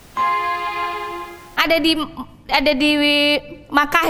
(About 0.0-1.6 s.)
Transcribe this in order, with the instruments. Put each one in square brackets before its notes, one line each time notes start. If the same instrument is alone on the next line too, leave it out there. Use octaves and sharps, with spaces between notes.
[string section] F4 G#4 [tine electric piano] C6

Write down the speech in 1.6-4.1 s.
ada di ada di Makkah